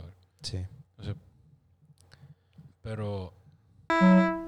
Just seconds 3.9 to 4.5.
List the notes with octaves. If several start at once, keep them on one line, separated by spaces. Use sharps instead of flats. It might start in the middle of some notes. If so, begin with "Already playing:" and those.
Already playing: E4
F#3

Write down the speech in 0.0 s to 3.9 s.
verga. Sí. O sea, pero